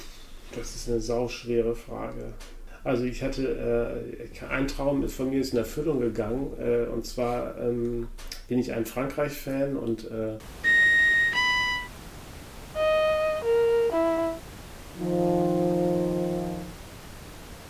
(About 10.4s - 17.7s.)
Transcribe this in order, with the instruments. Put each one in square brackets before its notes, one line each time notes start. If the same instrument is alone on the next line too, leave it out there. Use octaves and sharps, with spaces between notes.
[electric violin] A#6
B5
[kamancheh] D#5
A#4
E4
[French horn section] D#3 F3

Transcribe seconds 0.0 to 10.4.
Das ist eine sauschwere Frage. Also ich hatte, äh, ein Traum ist von mir ist in Erfüllung gegangen. Äh, und zwar ähm, bin ich ein Frankreich-Fan und äh,